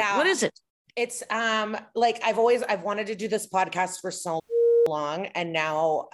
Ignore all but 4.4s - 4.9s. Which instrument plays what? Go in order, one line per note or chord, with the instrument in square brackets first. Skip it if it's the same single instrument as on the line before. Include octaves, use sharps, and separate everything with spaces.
[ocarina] A#4